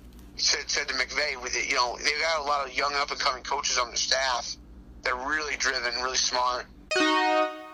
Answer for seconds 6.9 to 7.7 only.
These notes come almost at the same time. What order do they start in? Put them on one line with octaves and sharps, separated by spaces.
D#5 F#4 D#4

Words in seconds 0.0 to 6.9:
said said to McVay, you know, they've got a lot of young up and coming coaches on the staff they're really driven, really smart,